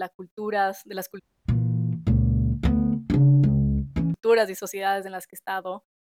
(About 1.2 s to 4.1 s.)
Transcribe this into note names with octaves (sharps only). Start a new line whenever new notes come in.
A#2 E3
C#2 A#2
D2 B3
C#3 D4
C#2
E3 C#4